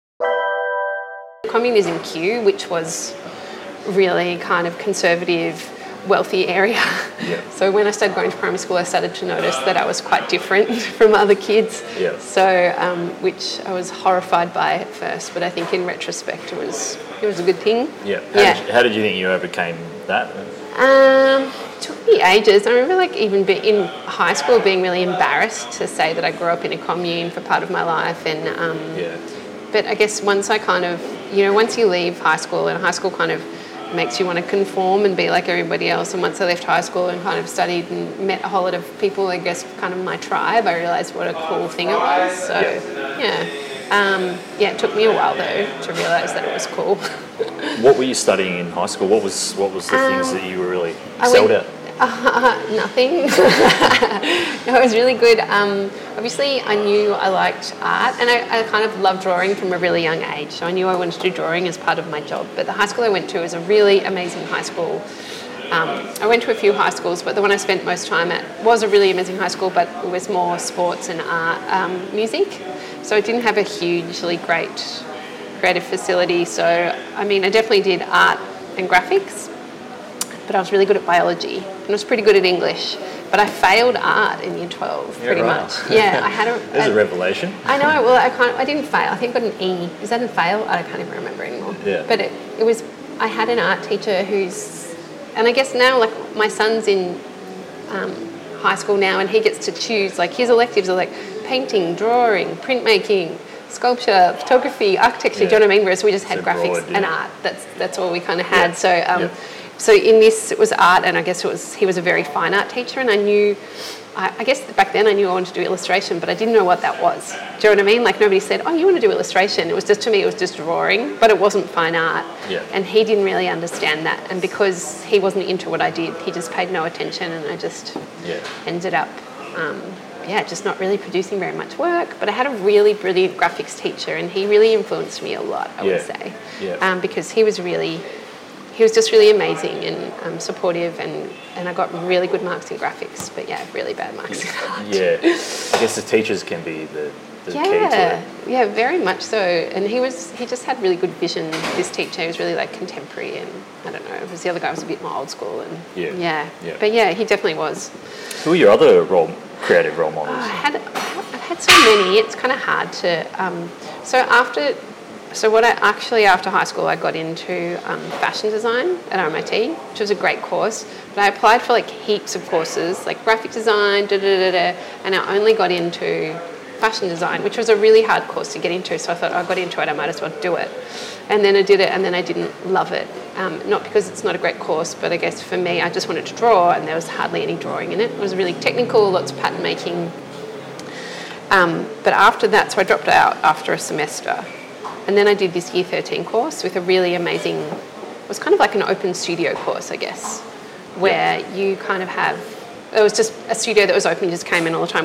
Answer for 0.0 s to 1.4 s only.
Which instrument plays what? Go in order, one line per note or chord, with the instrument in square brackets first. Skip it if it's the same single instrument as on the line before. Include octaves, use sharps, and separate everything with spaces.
[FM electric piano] B4 D5 E5 G5 B5 G6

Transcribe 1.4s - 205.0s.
the commune is in Kew, which was really kind of conservative, wealthy area. Yeah. So when I started going to primary school, I started to notice that I was quite different from other kids. Yeah. So, um, which I was horrified by at first, but I think in retrospect it was it was a good thing. Yeah. How, Yeah. Did you, how did you think you overcame that? Um, took me ages. I remember like even in high school being really embarrassed to say that I grew up in a commune for part of my life, and um, Yeah. but I guess once I kind of you know once you leave high school and high school kind of makes you want to conform and be like everybody else. And once I left high school and kind of studied and met a whole lot of people, I guess kind of my tribe, I realised what a cool thing it was. So yeah. Um, yeah, it took me a while though to realise that it was cool. What were you studying in high school? What was what was the things that you were really Um, excelled at? Nothing. no, it was really good. Um, obviously, I knew I liked art, and I, I kind of loved drawing from a really young age. So I knew I wanted to do drawing as part of my job. But the high school I went to was a really amazing high school. Um, I went to a few high schools, but the one I spent most time at was a really amazing high school, but it was more sports and art, um, music. So it didn't have a hugely great creative facility. So I mean, I definitely did art and graphics, but I was really good at biology and I was pretty good at English. But I failed art in year 12, pretty right. much. Yeah, I had a. There's a a- revelation. I know. Well, I can't. I didn't fail. I think I got an E. Is that a fail? I can't even remember anymore. Yeah. But it, it was. I had an art teacher who's, and I guess now like my son's in um, high school now, and he gets to choose. Like his electives are like painting, drawing, printmaking, sculpture, photography, architecture. Yeah. Do you know what I mean? Whereas we just had graphics yeah. and art. That's that's all we kind of had. Yeah. So. Um. So in this, it was art, and I guess it was he was a very fine art teacher, and I knew, I, I guess back then I knew I wanted to do illustration, but I didn't know what that was. Do you know what I mean? Like nobody said, "Oh, you want to do illustration." It was just to me, it was just drawing, but it wasn't fine art. Yeah. And he didn't really understand that, and because he wasn't into what I did, he just paid no attention, and I just Yeah. ended up. Um, yeah, just not really producing very much work, but I had a really brilliant graphics teacher, and he really influenced me a lot. I Yeah. would say, Yeah. um, because he was really he was just really amazing and um, supportive, and, and I got really good marks in graphics, but yeah, really bad marks in art. Yeah. I guess the teachers can be the, the Yeah, yeah, very much so. And he was he just had really good vision. This teacher he was really like contemporary, and I don't know. Because the other guy was a bit more old school, and Yeah, yeah, yeah. But yeah, he definitely was. Who are your other role, creative role models? I had I've had so many. It's kind of hard to. Um, so after, so what I actually after high school I got into um, fashion design at RMIT, which was a great course. But I applied for like heaps of courses, like graphic design, da da da da, and I only got into fashion design, which was a really hard course to get into. So I thought I got into it, I might as well do it. And then I did it, and then I didn't love it. Um, not because it's not a great course, but I guess for me, I just wanted to draw, and there was hardly any drawing in it. It was really technical, lots of pattern making, um, but after that, so I dropped out after a semester. And then I did this year 13 course with a really amazing, it was kind of like an open studio course, I guess, where you kind of have, it was just a studio that was open, you just came in all the time